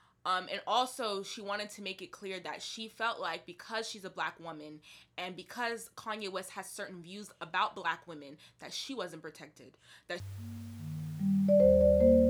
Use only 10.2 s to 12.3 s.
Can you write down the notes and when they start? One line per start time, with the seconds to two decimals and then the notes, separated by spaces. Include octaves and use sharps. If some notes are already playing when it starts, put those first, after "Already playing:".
Already playing: G2
10.38 A#3
10.79 D#3
11.20 G3
11.49 D5
11.60 D#2 C5
11.81 D5
12.00 A#3 C5